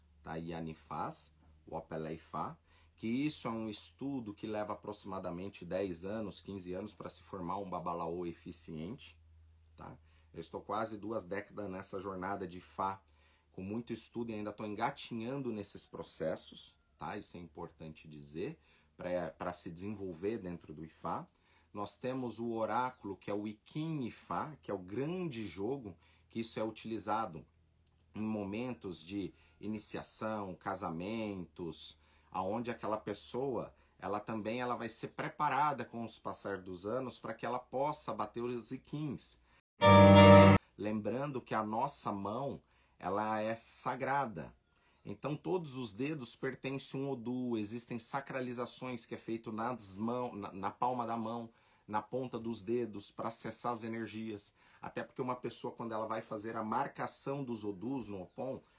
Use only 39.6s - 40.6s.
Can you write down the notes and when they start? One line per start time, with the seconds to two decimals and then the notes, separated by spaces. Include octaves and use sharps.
39.81 G2 D#3 F#3 A#4 D5
40.15 A#4 D5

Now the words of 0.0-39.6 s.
tá? e Anifaz, o Opeleifá, que isso é um estudo que leva aproximadamente 10 anos, 15 anos para se formar um babalaô eficiente. Tá? Eu estou quase duas décadas nessa jornada de Fá, com muito estudo e ainda estou engatinhando nesses processos, tá? isso é importante dizer, para se desenvolver dentro do IFA. Nós temos o oráculo, que é o Ikin Ifá, que é o grande jogo, que isso é utilizado em momentos de iniciação, casamentos, aonde aquela pessoa ela também ela vai ser preparada com os passar dos anos para que ela possa bater os iquins.